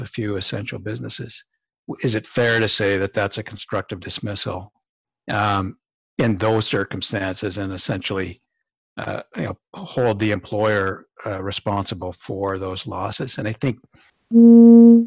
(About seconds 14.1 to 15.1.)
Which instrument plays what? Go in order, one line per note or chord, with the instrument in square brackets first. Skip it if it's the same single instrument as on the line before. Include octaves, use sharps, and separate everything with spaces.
[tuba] A#3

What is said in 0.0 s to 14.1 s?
a few essential businesses. Is it fair to say that that's a constructive dismissal um, in those circumstances and essentially uh, you know, hold the employer uh, responsible for those losses. And I think